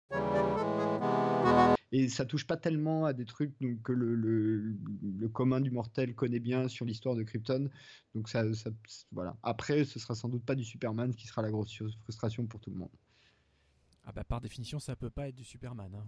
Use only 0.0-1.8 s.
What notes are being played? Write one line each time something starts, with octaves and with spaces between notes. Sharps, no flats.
D#2 C#3 E3 G3 C#5
D5
A2 E3 G#3 A4
G#4
C3 E3 G#3 B3
E2 B2 G#3 B3 F#4
F#4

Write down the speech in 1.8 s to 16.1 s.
Et ça touche pas tellement à des trucs donc, que le, le, le commun du mortel connaît bien sur l'histoire de Krypton. Donc ça, ça- voilà. Après, ce sera sans doute pas du Superman qui sera la grosse frustration pour tout le monde. Ah bah par définition, ça peut pas être du Superman, hein.